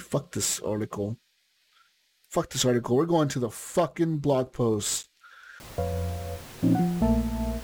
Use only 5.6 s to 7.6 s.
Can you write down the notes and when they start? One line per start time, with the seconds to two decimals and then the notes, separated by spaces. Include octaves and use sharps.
5.78 F2 B4 C#5 F5
6.63 A#2 F3 C4 C#4 D#4
6.75 F3 F#5
7.01 A#1 A3 A#3 A#4 E5 A5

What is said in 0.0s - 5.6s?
Fuck this article. Fuck this article. We're going to the fucking blog post.